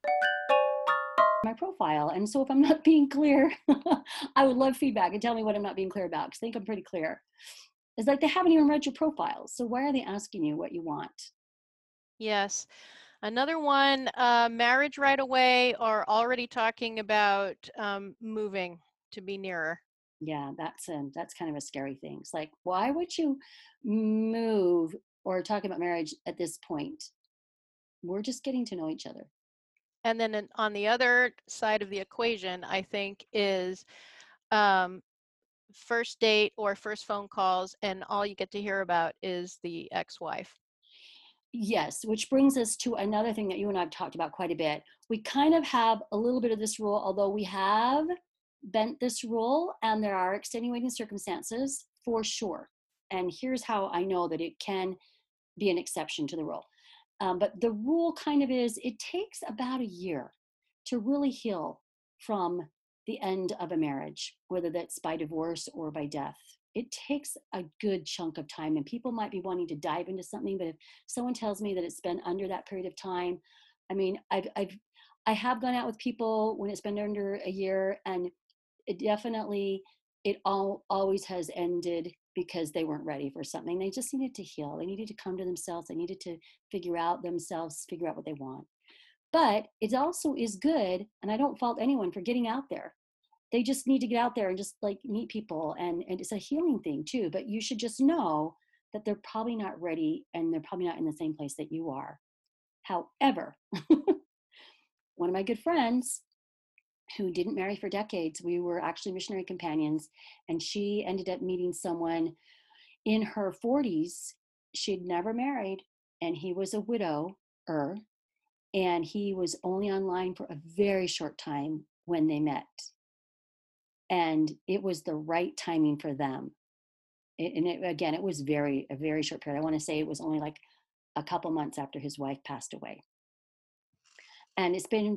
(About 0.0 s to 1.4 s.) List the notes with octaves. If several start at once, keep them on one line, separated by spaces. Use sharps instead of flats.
D5 F#5
F#6 G6 A6 F#7
C5 D5 G#5 C#6 D#7 F7
A#5 C#6 D#6 F6 A6
D#5 E5 C6 C#6 D#6 F6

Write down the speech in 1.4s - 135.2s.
my profile. And so if I'm not being clear, I would love feedback and tell me what I'm not being clear about because I think I'm pretty clear. It's like they haven't even read your profile. So why are they asking you what you want? Yes. Another one, uh, marriage right away, or already talking about um, moving to be nearer. Yeah, that's a, that's kind of a scary thing. It's like, why would you move or talk about marriage at this point? We're just getting to know each other. And then on the other side of the equation, I think is um, first date or first phone calls, and all you get to hear about is the ex-wife. Yes, which brings us to another thing that you and I have talked about quite a bit. We kind of have a little bit of this rule, although we have bent this rule and there are extenuating circumstances for sure. And here's how I know that it can be an exception to the rule. Um, but the rule kind of is it takes about a year to really heal from the end of a marriage, whether that's by divorce or by death it takes a good chunk of time and people might be wanting to dive into something but if someone tells me that it's been under that period of time i mean i've i've i have gone out with people when it's been under a year and it definitely it all always has ended because they weren't ready for something. They just needed to heal. They needed to come to themselves. They needed to figure out themselves figure out what they want. But it also is good and i don't fault anyone for getting out there. They just need to get out there and just like meet people and and it's a healing thing too but you should just know that they're probably not ready and they're probably not in the same place that you are. However one of my good friends who didn't marry for decades we were actually missionary companions and she ended up meeting someone in her 40s she'd never married and he was a widower and he was only online for a very short time when they met. And it was the right timing for them. It, and it, again it was very a very short period. I want to say it was only like a couple months after his wife passed away and it's been